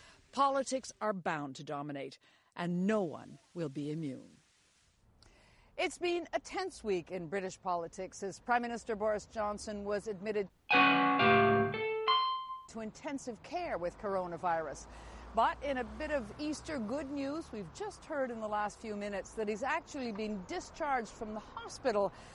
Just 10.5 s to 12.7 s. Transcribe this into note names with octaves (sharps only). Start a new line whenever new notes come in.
C#4 B4 F#5 G#5
C#2 A2 G4 F5
A4
C6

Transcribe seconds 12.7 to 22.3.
to intensive care with coronavirus. But in a bit of Easter good news, we've just heard in the last few minutes that he's actually been discharged from the hospital